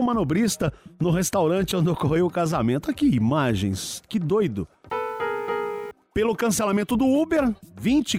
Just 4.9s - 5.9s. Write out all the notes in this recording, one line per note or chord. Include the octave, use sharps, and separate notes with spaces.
A4 B4
G#4 A#4
G#4 A#4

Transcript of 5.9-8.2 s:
Pelo cancelamento do Uber, 20